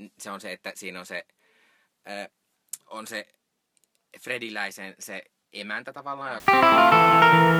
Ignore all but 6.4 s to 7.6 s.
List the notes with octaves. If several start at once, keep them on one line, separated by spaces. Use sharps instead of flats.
G4
C4
E4
A3
F4
E3 A4
E3
A#4
E3